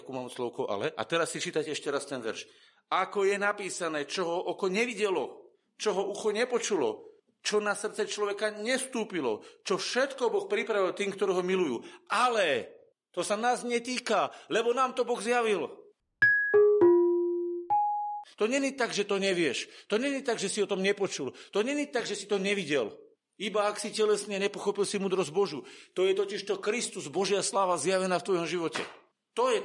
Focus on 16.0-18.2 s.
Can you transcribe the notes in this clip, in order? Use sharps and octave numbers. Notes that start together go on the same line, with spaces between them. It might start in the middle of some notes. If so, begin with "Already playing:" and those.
G#6
G#4
F4
G#5